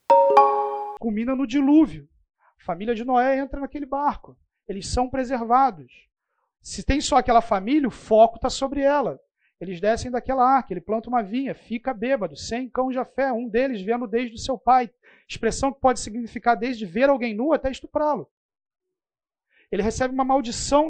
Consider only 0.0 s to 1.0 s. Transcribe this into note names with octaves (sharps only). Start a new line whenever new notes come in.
C#5 A#5
G#4
G#5 C#6